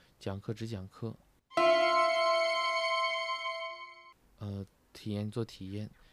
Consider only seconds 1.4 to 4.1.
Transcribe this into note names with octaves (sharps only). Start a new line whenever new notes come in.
F4 E5 C6 C#7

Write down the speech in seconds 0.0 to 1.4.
讲课只讲课，